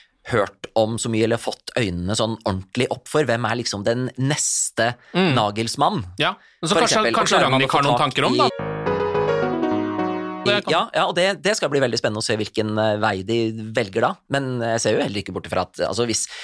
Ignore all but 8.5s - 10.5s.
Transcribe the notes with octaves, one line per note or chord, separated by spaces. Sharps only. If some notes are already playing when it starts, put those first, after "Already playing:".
Already playing: A#4 C#5
G#1
F#2 G#4 B4
G#4 B4
G#1 G#4 B4
A#4 C#5
B3 F#4
E4
D#4 F#4
G#2
F#3 D#4 F#4